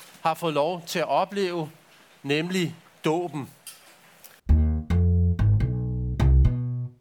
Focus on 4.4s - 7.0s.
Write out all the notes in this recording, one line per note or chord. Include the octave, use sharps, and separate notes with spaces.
D#2
F2
G#1
B1
C2
B2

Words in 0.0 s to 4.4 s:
har fået lov til at opleve, nemlig dåben.